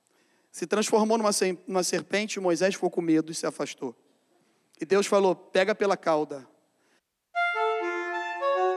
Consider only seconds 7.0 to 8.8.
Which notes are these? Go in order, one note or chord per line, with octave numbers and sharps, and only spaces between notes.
F5
A4
F4
A5
C#5
F#4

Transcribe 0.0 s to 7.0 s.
Se transformou numa, serpente, Moisés ficou com medo e se afastou. E Deus falou: Pega pela cauda